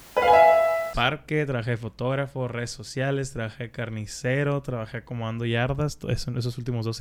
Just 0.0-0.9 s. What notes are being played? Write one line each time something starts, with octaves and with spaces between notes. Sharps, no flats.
B4
F5
G#5
E5